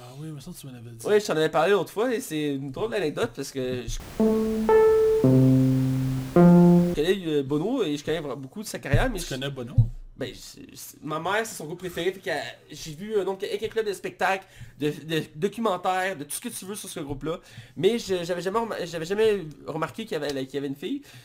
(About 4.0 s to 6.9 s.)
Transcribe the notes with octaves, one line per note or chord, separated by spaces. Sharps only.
A3
A4
C3
F3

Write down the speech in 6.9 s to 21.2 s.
connais euh, Bono et je connais beaucoup de sa carrière, mais Tu je- connais Bono? Ben, ma mère c'est son groupe préféré, j'ai vu euh, donc quelques clubs de spectacles, de, de documentaires, de tout ce que tu veux sur ce groupe-là, mais j'avais jamais, j'avais jamais remarqué qu'il y y avait une fille.